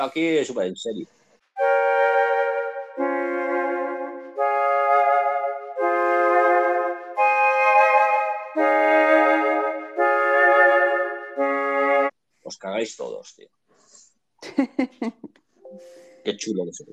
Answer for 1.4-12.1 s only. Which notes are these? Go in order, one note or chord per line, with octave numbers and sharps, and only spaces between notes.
A#4 C#5 G5
C#4 F4 C5
G#4 C#5 F5
F4 G#4 C5
C5 D#5 G#5 C6
D#4 G#4 C#5 F5
F4 G#4 C#5 F5
C#4 G#4 C#5 F5